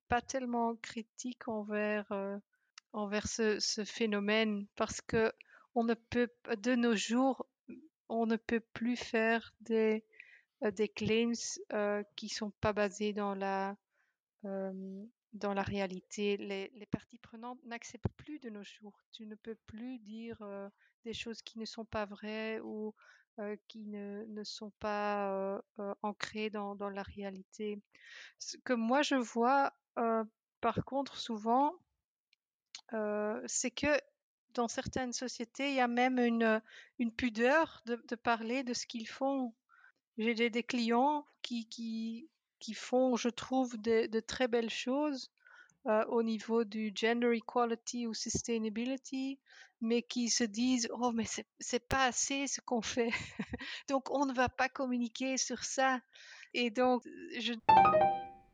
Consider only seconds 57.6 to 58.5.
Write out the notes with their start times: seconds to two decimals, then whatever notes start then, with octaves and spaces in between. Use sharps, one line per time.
57.69 A5
57.77 G5
57.85 D#6
57.93 D#5
58.01 G5